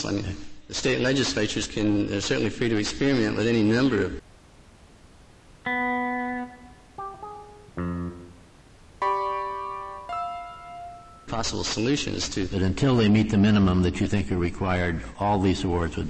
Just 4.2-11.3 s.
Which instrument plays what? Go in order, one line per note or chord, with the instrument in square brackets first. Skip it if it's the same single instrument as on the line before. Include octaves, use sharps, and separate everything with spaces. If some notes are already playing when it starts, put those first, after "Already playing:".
[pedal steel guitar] B3
[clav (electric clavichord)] G4
G#4
F2
[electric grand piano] G4 D5 C#6 [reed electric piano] B5
[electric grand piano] F5 E6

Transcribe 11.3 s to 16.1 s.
possible solutions to. But until they meet the minimum that you think are required, all these awards would